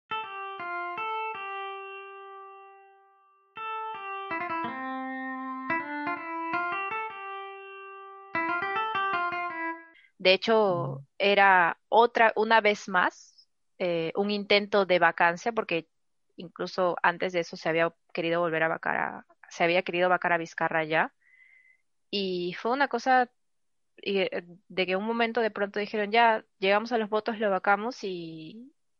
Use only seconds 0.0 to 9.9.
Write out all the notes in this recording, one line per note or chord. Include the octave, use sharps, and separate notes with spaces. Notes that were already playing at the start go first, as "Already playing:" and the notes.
A4
G4
F4
A4
G4
A4
G4
E4
F4
E4
A#3
C4
E4
D4
F4
E4
F4
G4
A4
G4
E4
F4
G4
A4
G4
F4
F4
E4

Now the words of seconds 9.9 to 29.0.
De hecho, era otra, una vez más, eh, un intento de vacancia, porque incluso antes de eso se había querido volver a vacar a, se había querido vacar a Vizcarra ya. Y fue una cosa de que en un momento de pronto dijeron, ya, llegamos a los votos, lo vacamos y